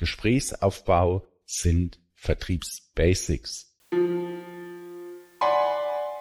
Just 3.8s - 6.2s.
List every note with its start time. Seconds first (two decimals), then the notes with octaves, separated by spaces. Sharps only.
3.92 F3
5.41 D5 F#5 G#5 B5 C6